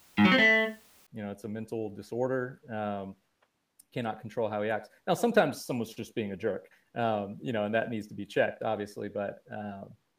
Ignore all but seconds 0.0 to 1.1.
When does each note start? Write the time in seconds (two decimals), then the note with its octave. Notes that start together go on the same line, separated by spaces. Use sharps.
0.18 G#2
0.25 F#3
0.32 C4
0.38 A3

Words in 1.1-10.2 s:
You know, it's a mental disorder. Um, cannot control how he acts. Now, sometimes someone's just being a jerk, um, you know, and that needs to be checked, obviously. But um,